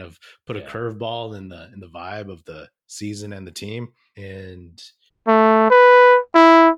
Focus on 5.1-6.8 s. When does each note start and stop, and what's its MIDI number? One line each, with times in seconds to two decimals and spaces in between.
5.28 5.66 57
5.70 6.19 71
6.35 6.69 64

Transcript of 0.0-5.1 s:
of put yeah. a curveball in the in the vibe of the season and the team and